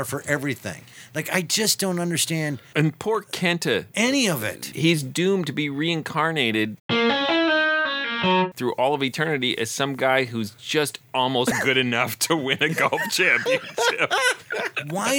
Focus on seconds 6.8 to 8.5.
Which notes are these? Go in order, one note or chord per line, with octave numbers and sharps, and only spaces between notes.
A#3
C#4
E4
D#4
C#4
A#3
F#3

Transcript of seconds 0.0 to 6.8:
for everything. Like I just don't understand And poor Kenta, any of it. he's doomed to be reincarnated